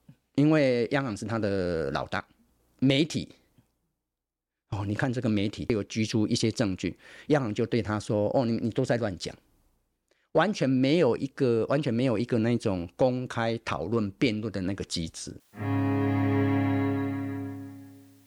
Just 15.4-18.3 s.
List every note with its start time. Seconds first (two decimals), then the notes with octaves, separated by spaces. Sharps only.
15.54 G#2 C#3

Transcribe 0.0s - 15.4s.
因为央行是他的老大。媒体哦，你看这个媒体有举出一些证据，央行就对他说：“哦，你你都在乱讲。”完全没有一个，完全没有一个那种公开讨论、辩论的那个机制。